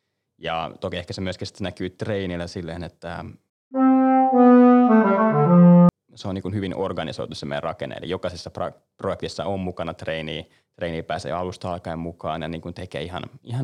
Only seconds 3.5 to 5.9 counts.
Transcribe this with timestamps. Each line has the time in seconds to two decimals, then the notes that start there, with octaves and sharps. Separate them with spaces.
3.74 C4
4.32 B3
4.88 A3
5.03 G3
5.17 A3
5.32 D3
5.46 F3